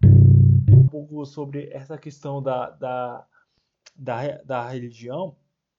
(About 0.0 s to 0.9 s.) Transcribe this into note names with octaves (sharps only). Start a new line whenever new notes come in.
G2 C3 F#3
G#2 C3